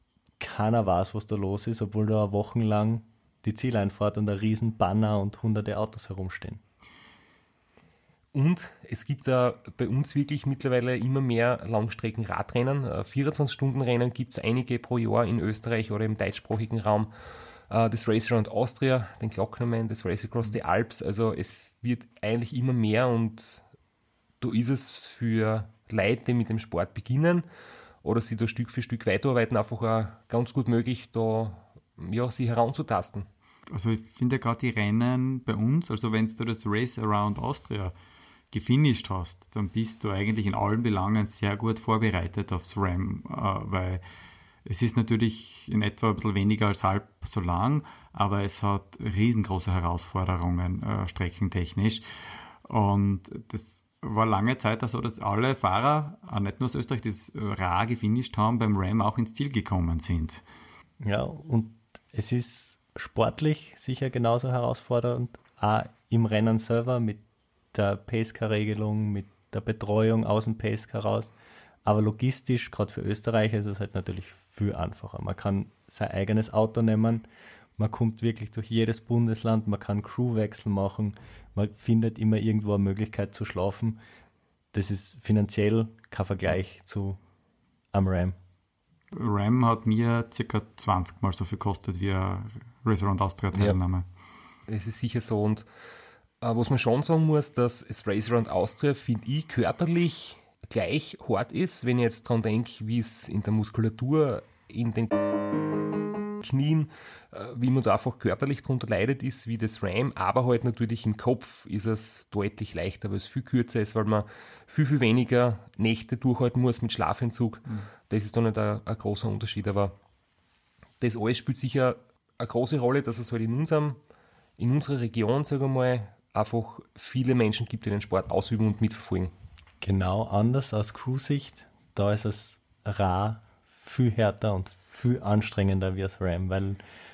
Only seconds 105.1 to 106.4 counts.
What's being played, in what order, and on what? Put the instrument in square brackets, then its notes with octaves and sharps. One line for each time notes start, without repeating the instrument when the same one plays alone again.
[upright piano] G#2 D5
G#2
D#3
G#3
G#3
G#3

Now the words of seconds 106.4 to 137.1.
Knien, äh, wie man da einfach körperlich drunter leidet, ist wie das RAM, aber halt natürlich im Kopf ist es deutlich leichter, weil es viel kürzer ist, weil man viel, viel weniger Nächte durchhalten muss mit Schlafentzug. Mhm. Das ist dann nicht ein, ein, großer Unterschied, aber das alles spielt sicher eine große Rolle, dass es halt in unserem, in unserer Region, sagen wir mal, einfach viele Menschen gibt, die den Sport ausüben und mitverfolgen. Genau anders aus Crew-Sicht, da ist es rar, viel härter und viel anstrengender wie das RAM, weil